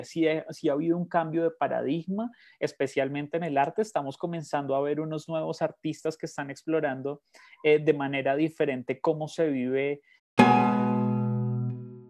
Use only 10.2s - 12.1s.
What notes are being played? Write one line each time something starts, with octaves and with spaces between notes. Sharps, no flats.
B2 G#3 G#5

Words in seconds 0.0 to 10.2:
Si ha, ha habido un cambio de paradigma, especialmente en el arte, estamos comenzando a ver unos nuevos artistas que están explorando eh, de manera diferente cómo se vive